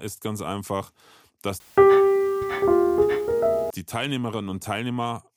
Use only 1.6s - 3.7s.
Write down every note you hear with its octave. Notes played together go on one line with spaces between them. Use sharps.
G4
G4
F4
G#4
A#4
E5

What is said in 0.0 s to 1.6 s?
ist ganz einfach, dass